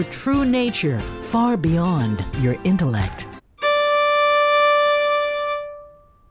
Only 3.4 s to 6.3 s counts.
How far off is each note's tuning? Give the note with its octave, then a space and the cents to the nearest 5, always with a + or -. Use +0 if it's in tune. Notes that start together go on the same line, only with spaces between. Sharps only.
D5 +0 D6 +0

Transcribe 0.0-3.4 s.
true nature far beyond your intellect.